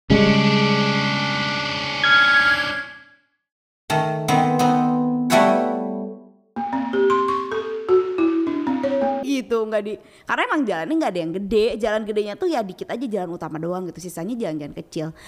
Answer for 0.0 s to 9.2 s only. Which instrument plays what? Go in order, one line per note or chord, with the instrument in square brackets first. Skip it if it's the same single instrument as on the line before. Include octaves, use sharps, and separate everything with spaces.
[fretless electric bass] C#3 G3 G#3 [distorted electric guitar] C#4 D4
[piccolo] F6 [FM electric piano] G#6
[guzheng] D#3 A3
D#3 B3 C4
B3 C4 D#4
G3 A3 E4 F#4 B4 C#5
[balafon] A#3
C4
G4
C6
C#6
A4
F#4
E4
D4
C4
C#5
A#3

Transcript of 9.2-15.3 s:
Gitu nggak di karena emang jalannya nggak ada yang gede. Jalan gedenya tuh ya dikit aja jalan utama doang gitu. Sisanya jalan-jalan kecil.